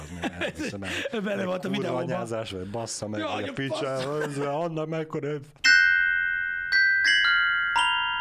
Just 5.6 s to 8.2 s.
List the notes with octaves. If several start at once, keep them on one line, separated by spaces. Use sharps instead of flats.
F#6 G6 A#6 C7 E7 G7
G6 B6
G#6 A#6 C7 F#7
F6
A#5 B5 F7 G7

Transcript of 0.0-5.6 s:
az még Bele volt a videóban. anyázás, vagy bassza meg, vagy a picsa, annak mekkora,